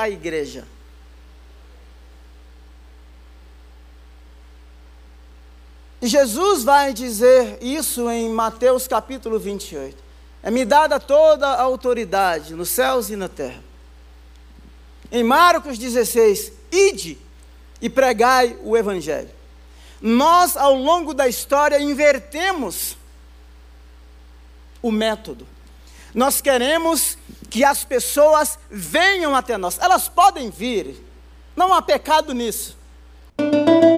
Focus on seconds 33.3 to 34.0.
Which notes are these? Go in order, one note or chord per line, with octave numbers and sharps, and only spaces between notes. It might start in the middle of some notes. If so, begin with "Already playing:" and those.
D4
D4
E4
E4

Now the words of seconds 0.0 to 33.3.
a igreja. E Jesus vai dizer isso em Mateus capítulo 28. É-me dada toda a autoridade nos céus e na terra. Em Marcos 16, ide e pregai o evangelho. Nós, ao longo da história, invertemos o método. Nós queremos que as pessoas venham até nós. Elas podem vir, não há pecado nisso.